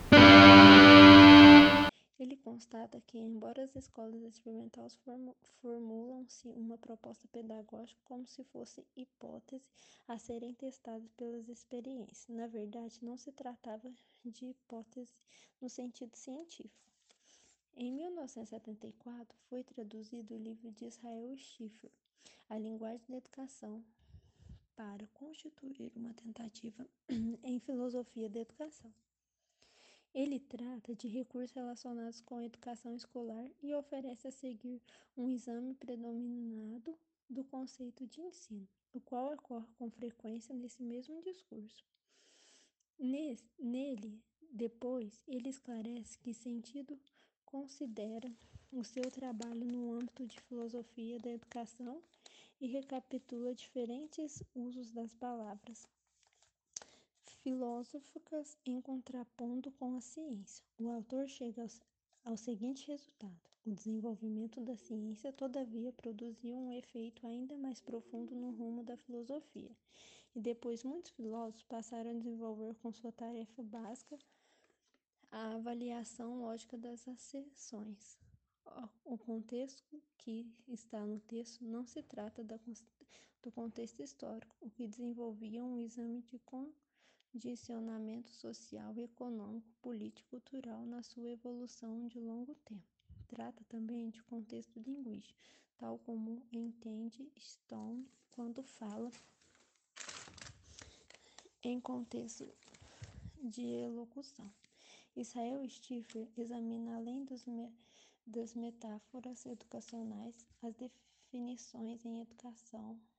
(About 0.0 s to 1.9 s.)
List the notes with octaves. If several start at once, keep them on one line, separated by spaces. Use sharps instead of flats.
D4 B4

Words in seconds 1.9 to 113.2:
Ele constata que, embora as escolas experimentais formulam-se uma proposta pedagógica como se fosse hipótese a serem testadas pelas experiências, na verdade não se tratava de hipótese no sentido científico. Em 1974, foi traduzido o livro de Israel Schiffer, A Linguagem da Educação, para constituir uma tentativa em filosofia da educação. Ele trata de recursos relacionados com a educação escolar e oferece a seguir um exame predominado do conceito de ensino, o qual ocorre com frequência nesse mesmo discurso. Nele, depois, ele esclarece que sentido considera o seu trabalho no âmbito de filosofia da educação e recapitula diferentes usos das palavras filosóficas em contraponto com a ciência. O autor chega ao, ao seguinte resultado: o desenvolvimento da ciência, todavia, produziu um efeito ainda mais profundo no rumo da filosofia, e depois muitos filósofos passaram a desenvolver com sua tarefa básica a avaliação lógica das asserções. O contexto que está no texto não se trata do contexto histórico, o que desenvolvia um exame de condicionamento social, econômico, político e cultural na sua evolução de longo tempo. Trata também de contexto linguístico, tal como entende Stone quando fala em contexto de elocução. Israel Stifler examina, além dos me das metáforas educacionais, as definições em educação,